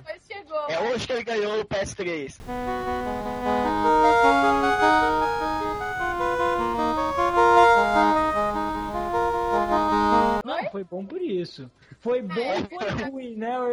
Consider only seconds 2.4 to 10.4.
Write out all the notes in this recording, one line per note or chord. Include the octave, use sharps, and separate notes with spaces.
B3
F#4
B3
G#3
B3
G#3
D#4
A#4
F5
C#4
G#4
F#5
D#4
A#4
G#5
D#4
G#4
F#5
F4
B4
F4
A#3
D#4
C#5
F4
A#4
F5
G#3
D#4
D#5
G#3
D#4
G#3
F4
A#4
F4
G#3
D#4
G#3
A#3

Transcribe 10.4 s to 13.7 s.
Não, Oi? foi bom por isso. Foi bom e foi ruim, né,